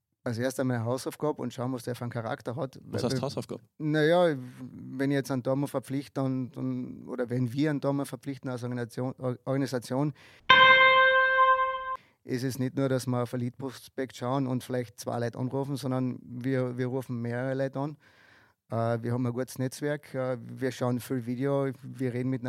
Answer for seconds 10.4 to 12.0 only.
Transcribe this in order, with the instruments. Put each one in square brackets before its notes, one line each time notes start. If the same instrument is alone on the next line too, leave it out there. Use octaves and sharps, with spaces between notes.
[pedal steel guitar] C5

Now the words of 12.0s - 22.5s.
ist es nicht nur, dass wir auf ein Lead-Prospekt schauen und vielleicht zwei Leute anrufen, sondern wir, wir rufen mehrere Leute an. Äh, wir haben ein gutes Netzwerk, äh, wir schauen viel Video, wir reden mit den